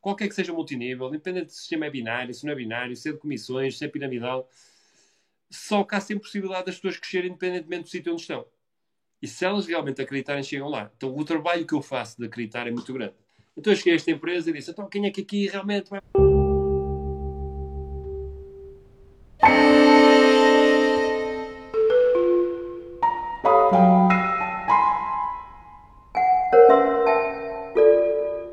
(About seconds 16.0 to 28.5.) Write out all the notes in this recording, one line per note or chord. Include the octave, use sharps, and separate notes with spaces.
C#2 G4
C4 D4 A4 D#5 A5 C#7
A4
B4
F4
A#5
G4 A4 C#5 F5 B5 D#6
F#3 F5 G5
E6 A#6 C7 D#7
A5
G#5 B5 C6
F#5 G#5
A#4 C5 C#5 F#5
C#4 B4 E5 C6 E6
E5 G5 A5
F4 A4 D5